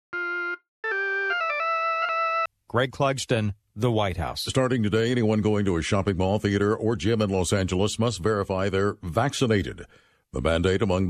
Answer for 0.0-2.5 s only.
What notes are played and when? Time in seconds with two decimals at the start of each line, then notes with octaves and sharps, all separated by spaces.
0.13 F4
0.84 A4
0.91 G4
1.30 F5
1.40 E5
1.50 D5
1.60 E5
2.02 F5
2.09 E5